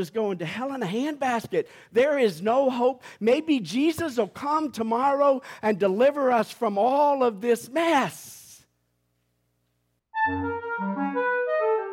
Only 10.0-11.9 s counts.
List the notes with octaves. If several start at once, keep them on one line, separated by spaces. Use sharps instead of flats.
A5
F#2
A#4
A#4
G3
C#4
B4
D#5
A4
G4